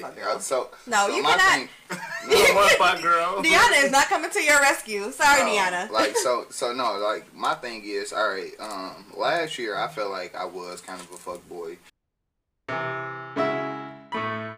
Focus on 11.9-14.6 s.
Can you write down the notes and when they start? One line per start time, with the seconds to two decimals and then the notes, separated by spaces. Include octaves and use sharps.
12.68 C3 E3
13.36 C#3 G#3 E4 F#4 E5 E6
14.12 A2 A3 B5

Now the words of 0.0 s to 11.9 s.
fuck Yeah, girl. so No, so you my cannot- thing- one fuck girl. Deanna is not coming to your rescue. Sorry, No, Deanna. Like so, so no. Like my thing is, all right. Um, last year I felt like I was kind of a fuck boy.